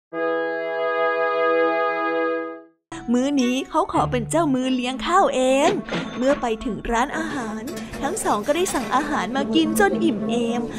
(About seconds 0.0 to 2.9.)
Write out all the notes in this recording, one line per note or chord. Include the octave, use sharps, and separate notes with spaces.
E3 G#4